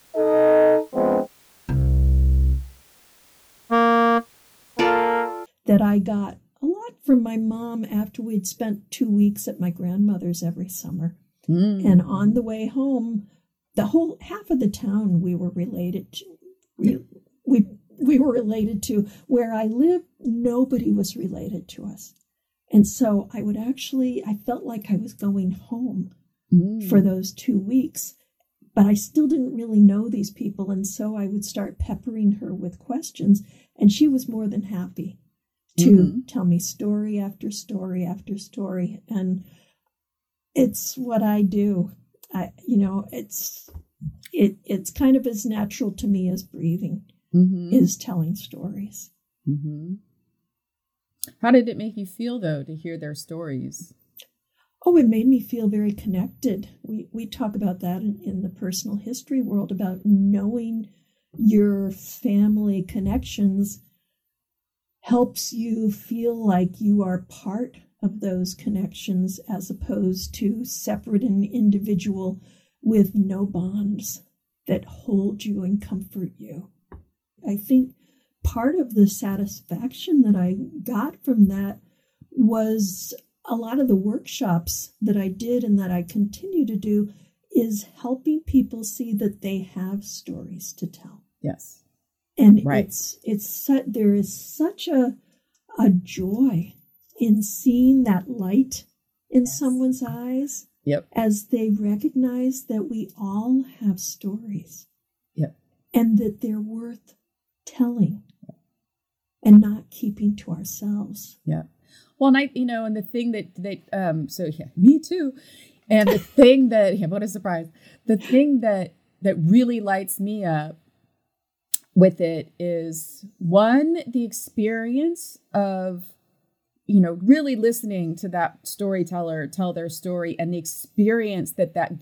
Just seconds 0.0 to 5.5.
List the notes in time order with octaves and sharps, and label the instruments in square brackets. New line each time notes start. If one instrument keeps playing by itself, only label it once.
[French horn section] D#4 A4 D#5
F3 G#3 B3 C4 D4
[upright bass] C2
[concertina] A#3
[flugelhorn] A#3 [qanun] F4 A4 D5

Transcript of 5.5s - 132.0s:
that I got a lot from my mom after we'd spent two weeks at my grandmother's every summer. Mm. And on the way home, the whole half of the town we were related to. We, we, we were related to. Where I lived, nobody was related to us. And so I would actually, I felt like I was going home mm. for those two weeks, but I still didn't really know these people. And so I would start peppering her with questions, and she was more than happy to mm-hmm. tell me story after story after story and it's what i do i you know it's it it's kind of as natural to me as breathing mm-hmm. is telling stories mm-hmm. how did it make you feel though to hear their stories oh it made me feel very connected we we talk about that in, in the personal history world about knowing your family connections helps you feel like you are part of those connections as opposed to separate and individual with no bonds that hold you and comfort you. I think part of the satisfaction that I got from that was a lot of the workshops that I did and that I continue to do is helping people see that they have stories to tell. Yes and right. it's it's su- there is such a a joy in seeing that light in yes. someone's eyes yep as they recognize that we all have stories yep and that they're worth telling and not keeping to ourselves yeah well and i you know and the thing that that um so yeah me too and the thing that yeah, what a surprise the thing that that really lights me up with it is one, the experience of, you know, really listening to that storyteller tell their story and the experience that that